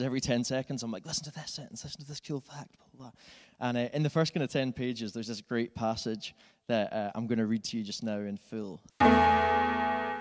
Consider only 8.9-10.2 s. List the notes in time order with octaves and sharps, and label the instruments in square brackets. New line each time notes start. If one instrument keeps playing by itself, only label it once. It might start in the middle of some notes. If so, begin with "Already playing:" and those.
[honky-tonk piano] E2 A3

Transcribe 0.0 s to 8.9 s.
every 10 seconds I'm like, listen to this sentence, listen to this cool fact, blah, blah. And uh, in the first kind of 10 pages, there's this great passage that uh, I'm going to read to you just now in full.